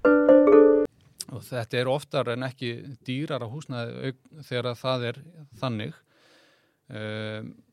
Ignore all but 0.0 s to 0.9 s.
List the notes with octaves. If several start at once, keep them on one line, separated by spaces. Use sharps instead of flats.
D4 B4
D4 C5
G#4
D4 A4